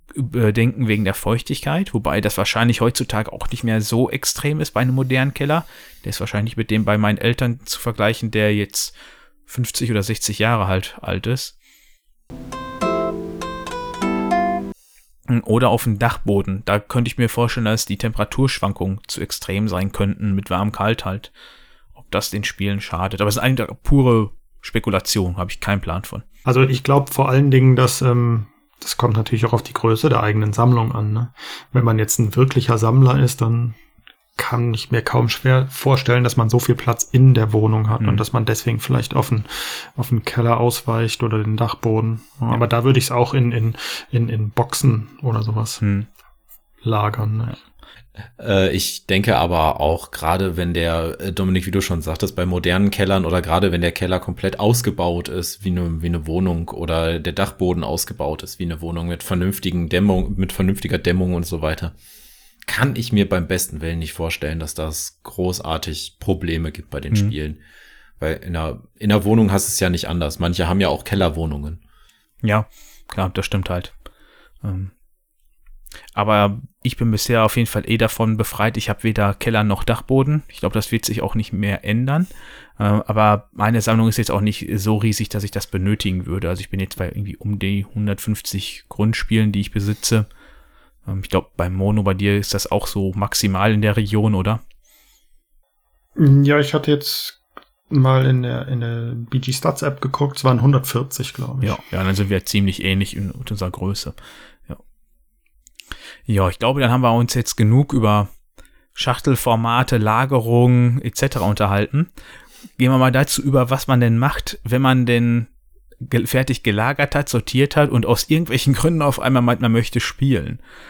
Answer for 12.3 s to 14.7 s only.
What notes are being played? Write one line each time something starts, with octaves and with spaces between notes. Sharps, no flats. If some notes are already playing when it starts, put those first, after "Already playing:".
Already playing: C3 E3 B3
C5
F3 A3 E4 G4 C5 E5
C5
C5
B4
B4
G3 B3 E4 A4
F4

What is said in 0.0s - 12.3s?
überdenken wegen der Feuchtigkeit, wobei das wahrscheinlich heutzutage auch nicht mehr so extrem ist bei einem modernen Keller. Der ist wahrscheinlich mit dem bei meinen Eltern zu vergleichen, der jetzt 50 oder 60 Jahre halt alt ist.